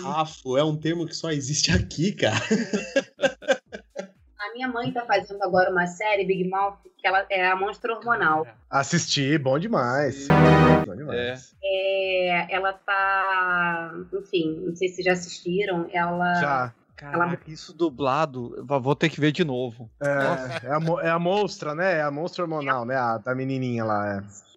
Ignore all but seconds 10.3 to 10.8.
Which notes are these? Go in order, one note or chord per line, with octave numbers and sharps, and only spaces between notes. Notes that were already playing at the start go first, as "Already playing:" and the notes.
Already playing: E2 D#3 G3 B3
D#5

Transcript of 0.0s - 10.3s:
sarrafo é um termo que só existe aqui, cara. A minha mãe tá fazendo agora uma série, Big Mouth, que ela é a Monstro Hormonal. Assisti, bom demais.